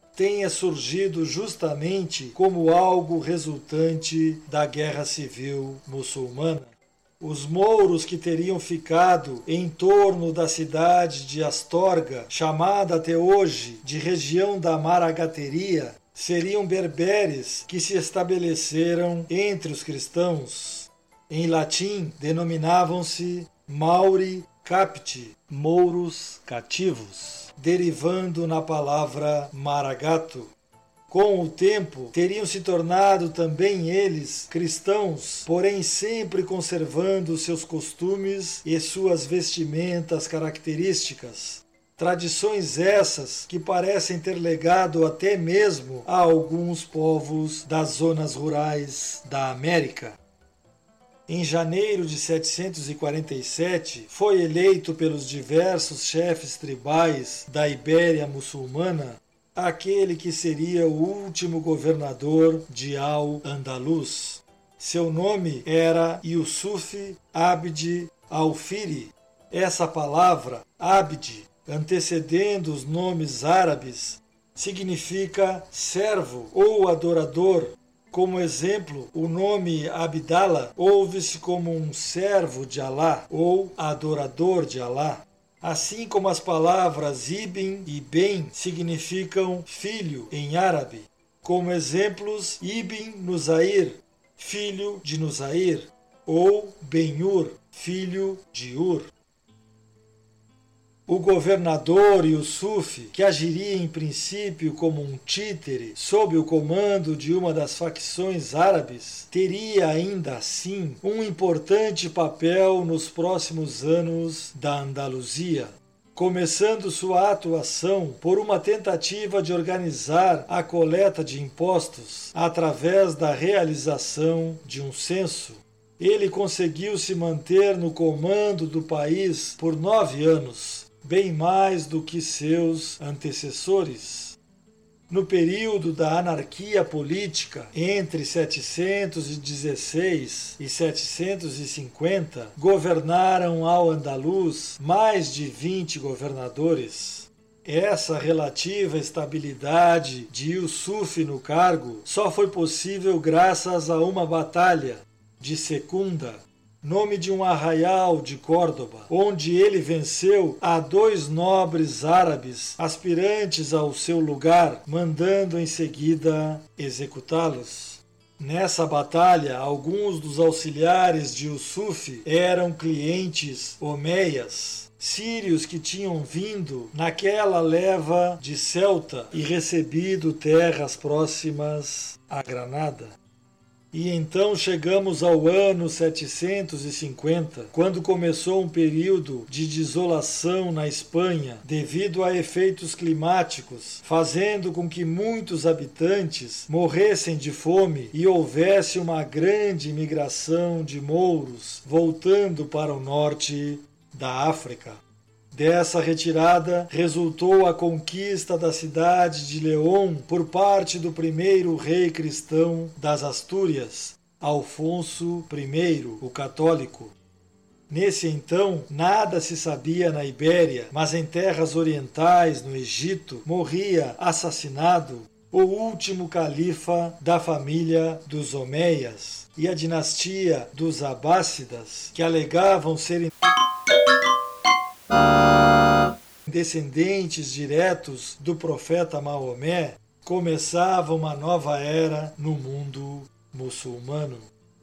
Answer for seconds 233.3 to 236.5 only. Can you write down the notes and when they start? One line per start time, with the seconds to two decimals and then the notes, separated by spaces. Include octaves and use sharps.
233.42 F#5 C#6 D#6 E6 G#6 C#7
233.57 C6
233.87 B4 D5 D#5 F#6 C#7
234.07 C#6 E6 F6 G#6 A6
234.22 C6 D6 B6
234.65 F#5 C6 C#6 C7
235.11 D2 G3 A#3 F5 D#6 F#6